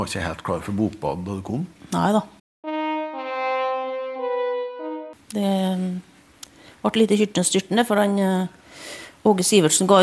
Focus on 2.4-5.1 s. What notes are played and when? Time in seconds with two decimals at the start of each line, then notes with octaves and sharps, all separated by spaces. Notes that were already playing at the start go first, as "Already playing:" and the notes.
2.64 D#4
3.14 C4
3.85 C4
4.19 B4
4.79 D#4